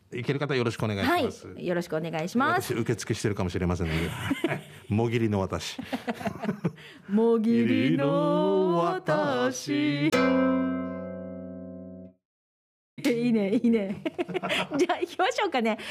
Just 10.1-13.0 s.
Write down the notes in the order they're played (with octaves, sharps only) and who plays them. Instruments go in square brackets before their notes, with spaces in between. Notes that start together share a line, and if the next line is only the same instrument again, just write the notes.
[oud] F#2 C4 B4